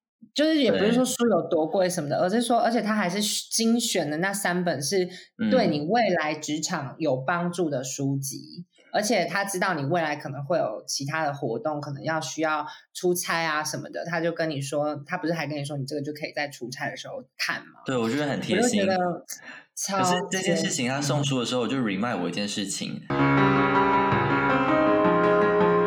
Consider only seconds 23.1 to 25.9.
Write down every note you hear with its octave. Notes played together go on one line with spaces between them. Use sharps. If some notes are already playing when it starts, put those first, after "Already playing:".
Already playing: C#2
C#3
G3
C#3
G3
G3
C#2
C#3
C4
D#4
G#3
F3
G#3
G#3
F3